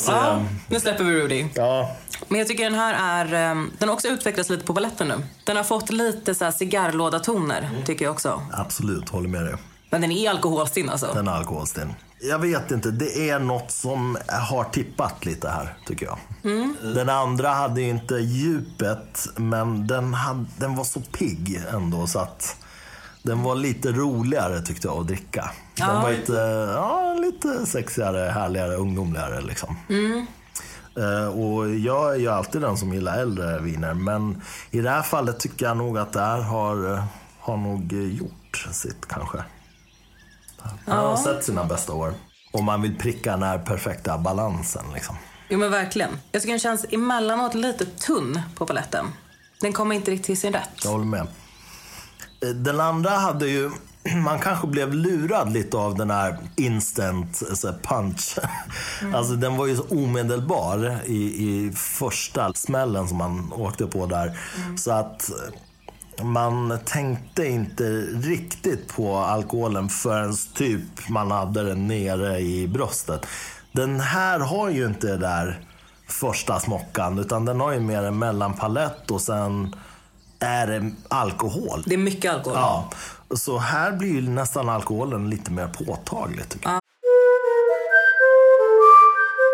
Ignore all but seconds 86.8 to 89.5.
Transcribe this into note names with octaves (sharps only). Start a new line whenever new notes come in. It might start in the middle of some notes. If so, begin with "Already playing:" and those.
B4
A#4
E5
G6
C5
A4
D6
G6
C5